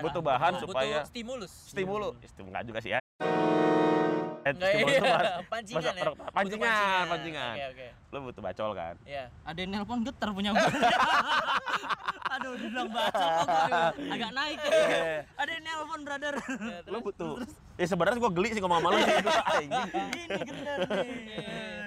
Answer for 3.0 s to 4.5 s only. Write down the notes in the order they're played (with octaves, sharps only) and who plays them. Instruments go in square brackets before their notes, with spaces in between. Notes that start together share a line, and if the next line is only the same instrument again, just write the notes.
[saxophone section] A#2 D#3 F3 A3 D#4 F#4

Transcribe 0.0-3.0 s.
Butuh bahan Butuh- supaya- butuh stimulus. Stimulus, stimulus enggak juga sih ya.